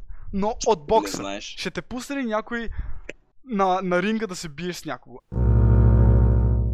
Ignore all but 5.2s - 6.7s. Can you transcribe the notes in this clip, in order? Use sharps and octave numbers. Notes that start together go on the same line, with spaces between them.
B1 A2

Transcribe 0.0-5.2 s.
Но от бокса. Ще те пусне ли някой на, на ринга да се биеш с някого?